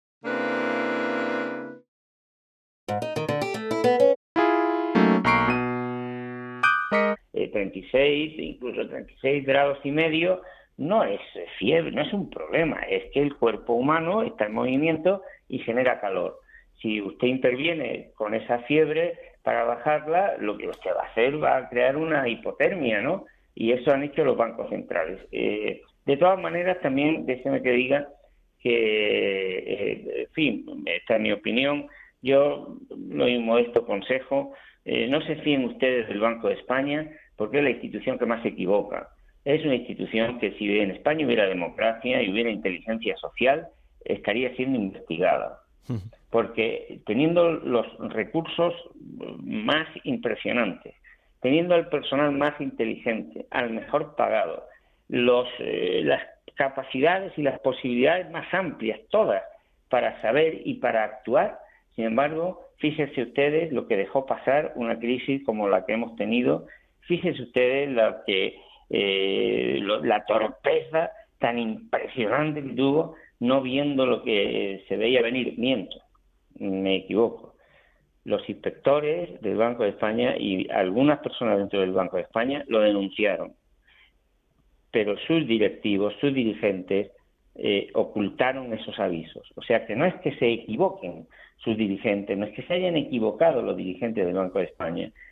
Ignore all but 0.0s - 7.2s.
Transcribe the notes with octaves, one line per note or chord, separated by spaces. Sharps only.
C#3 A#3 C4 D4 E4 B4
G#2
D#4
D#3
D3
G4
A3
E4
B3
C#4
E4 F4 G#4
F#3 A3 A#3 C#4 D#4
B1 A#3 A#5 C#6 C7 D7
B2 D#7
D6 D#6 F#6 G6 D7 D#7
G#3 A#4 D#5 D6 B6 C#7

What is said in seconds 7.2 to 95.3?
36, incluso 36 grados y medio, no es fiebre, no es un problema, es que el cuerpo humano está en movimiento y genera calor. Si usted interviene con esa fiebre para bajarla, lo que usted va a hacer va a crear una hipotermia, ¿no? Y eso han hecho los bancos centrales. Eh, de todas maneras, también déjeme que diga que, eh, en fin, esta es mi opinión. Yo lo modesto consejo, eh, no se fíen ustedes del Banco de España, porque es la institución que más se equivoca es una institución que si en España hubiera democracia y hubiera inteligencia social, estaría siendo investigada. Porque teniendo los recursos más impresionantes, teniendo al personal más inteligente, al mejor pagado, los, eh, las capacidades y las posibilidades más amplias, todas, para saber y para actuar, sin embargo, fíjense ustedes lo que dejó pasar una crisis como la que hemos tenido, fíjense ustedes lo que eh, la torpeza tan impresionante que tuvo, no viendo lo que se veía venir. Miento, me equivoco. Los inspectores del Banco de España y algunas personas dentro del Banco de España lo denunciaron, pero sus directivos, sus dirigentes, eh, ocultaron esos avisos. O sea que no es que se equivoquen sus dirigentes, no es que se hayan equivocado los dirigentes del Banco de España,